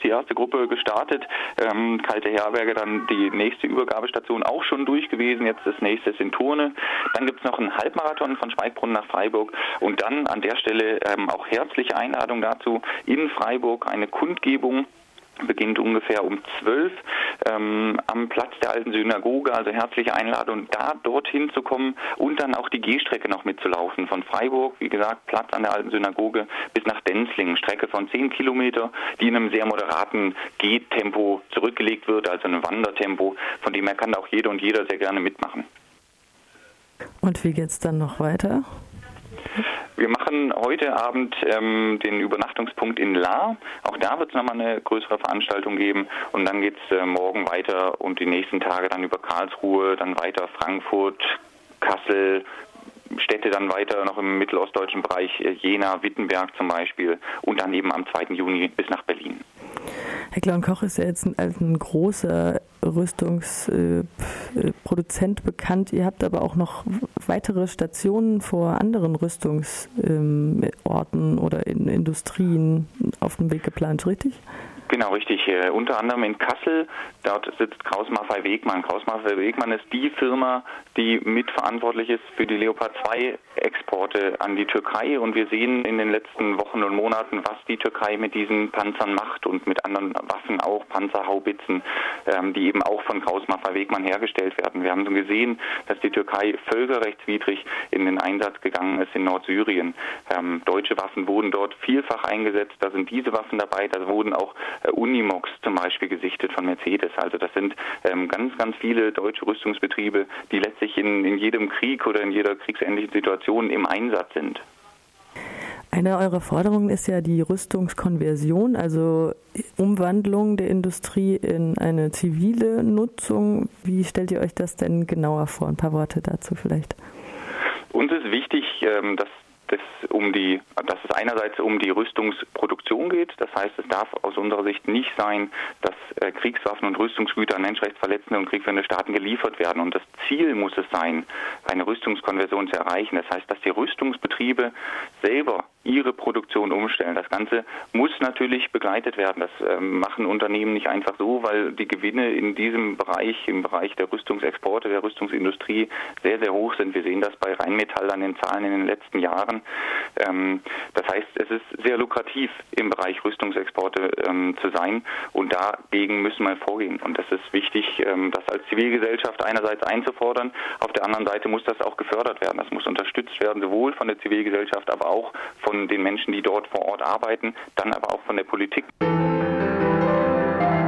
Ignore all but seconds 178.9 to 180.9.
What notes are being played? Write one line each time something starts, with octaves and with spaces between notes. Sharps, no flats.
E3 A4
C4
F2
G3
E3 B4
C4 C5
D5
F2
E5
G3
E3 F5
E5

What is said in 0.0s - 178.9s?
die erste Gruppe gestartet. Ähm, Kalte Herberge dann die nächste Übergabestation auch schon durch gewesen. Jetzt das nächste ist in Turne. Dann gibt es noch einen Halbmarathon von Schweigbrunn nach Freiburg. Und dann an der Stelle ähm, auch herzliche Einladung dazu in Freiburg eine Kundgebung beginnt ungefähr um zwölf ähm, am Platz der alten Synagoge. Also herzliche Einladung, da dorthin zu kommen und dann auch die Gehstrecke noch mitzulaufen. Von Freiburg, wie gesagt, Platz an der alten Synagoge bis nach Denzlingen. Strecke von zehn Kilometer, die in einem sehr moderaten Gehtempo zurückgelegt wird, also ein Wandertempo. Von dem her kann auch jeder und jeder sehr gerne mitmachen. Und wie geht's dann noch weiter? Wir machen heute Abend ähm, den Übernachtungspunkt in La. Auch da wird es nochmal eine größere Veranstaltung geben. Und dann geht es äh, morgen weiter und die nächsten Tage dann über Karlsruhe, dann weiter Frankfurt, Kassel, Städte dann weiter noch im mittelostdeutschen Bereich, äh, Jena, Wittenberg zum Beispiel und dann eben am 2. Juni bis nach Berlin. Heckler und Koch ist ja jetzt ein, ein großer Rüstungsproduzent äh, bekannt. Ihr habt aber auch noch weitere Stationen vor anderen Rüstungsorten ähm, oder in Industrien auf dem Weg geplant, richtig? Genau, richtig. Äh, unter anderem in Kassel, dort sitzt Kraus Maffei Wegmann. Kraus Maffei Wegmann ist die Firma, die mitverantwortlich ist für die Leopard 2 Exporte an die Türkei. Und wir sehen in den letzten Wochen und Monaten, was die Türkei mit diesen Panzern macht und mit anderen Waffen auch, Panzerhaubitzen, ähm, die eben auch von Kraus Maffei Wegmann hergestellt werden. Wir haben gesehen, dass die Türkei völkerrechtswidrig in den Einsatz gegangen ist in Nordsyrien. Ähm, deutsche Waffen wurden dort vielfach eingesetzt. Da sind diese Waffen dabei. Da wurden auch Unimox zum Beispiel gesichtet von Mercedes. Also das sind ähm, ganz, ganz viele deutsche Rüstungsbetriebe, die letztlich in, in jedem Krieg oder in jeder kriegsähnlichen Situation im Einsatz sind. Eine eurer Forderungen ist ja die Rüstungskonversion, also Umwandlung der Industrie in eine zivile Nutzung. Wie stellt ihr euch das denn genauer vor? Ein paar Worte dazu vielleicht. Uns ist wichtig, ähm, dass das um die, dass es einerseits um die Rüstungsproduktion geht. Das heißt, es darf aus unserer Sicht nicht sein, dass äh, Kriegswaffen und Rüstungsgüter an Menschenrechtsverletzende und kriegsführende Staaten geliefert werden. Und das Ziel muss es sein, eine Rüstungskonversion zu erreichen. Das heißt, dass die Rüstungsbetriebe selber ihre Produktion umstellen. Das Ganze muss natürlich begleitet werden. Das äh, machen Unternehmen nicht einfach so, weil die Gewinne in diesem Bereich, im Bereich der Rüstungsexporte, der Rüstungsindustrie sehr, sehr hoch sind. Wir sehen das bei Rheinmetall an den Zahlen in den letzten Jahren. Ähm, das heißt, es ist sehr lukrativ im Bereich Rüstungsexporte ähm, zu sein und dagegen müssen wir vorgehen. Und das ist wichtig, ähm, das als Zivilgesellschaft einerseits einzufordern, auf der anderen Seite muss das auch gefördert werden. Das muss unterstützt werden, sowohl von der Zivilgesellschaft, aber auch von von den Menschen, die dort vor Ort arbeiten, dann aber auch von der Politik